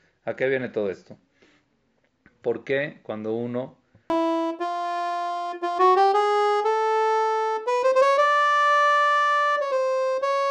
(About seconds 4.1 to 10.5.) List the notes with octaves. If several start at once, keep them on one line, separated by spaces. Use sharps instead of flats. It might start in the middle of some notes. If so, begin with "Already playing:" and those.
Already playing: E4
F4
F4
F#4
G4
G#4
A4
B4
C5
C5
C#5
D5
C#5
C5
C#5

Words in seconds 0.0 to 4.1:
¿a qué viene todo esto? ¿Por qué cuando uno